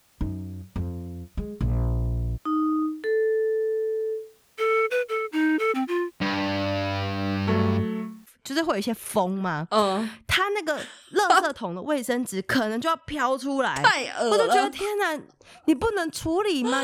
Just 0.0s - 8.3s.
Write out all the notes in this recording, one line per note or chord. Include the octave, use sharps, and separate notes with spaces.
F#2 D#4
F2
G#3
A#1
D#4
A4
A4
B4
A4
D#4
A4
C4
F4
G2
F#3 A3